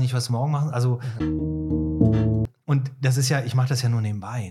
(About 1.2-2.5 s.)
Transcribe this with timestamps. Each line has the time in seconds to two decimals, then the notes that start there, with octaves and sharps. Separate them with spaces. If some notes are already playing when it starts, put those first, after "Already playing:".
Already playing: D#2
1.39 D#3
1.70 D#2
2.01 A2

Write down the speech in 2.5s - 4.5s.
und das ist ja, ich mache das ja nur nebenbei.